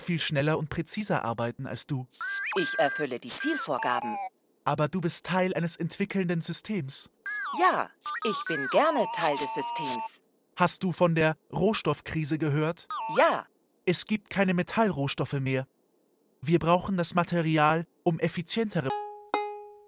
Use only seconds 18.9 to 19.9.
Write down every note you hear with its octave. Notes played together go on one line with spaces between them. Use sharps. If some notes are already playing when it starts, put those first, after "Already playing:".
Already playing: G#4
G#4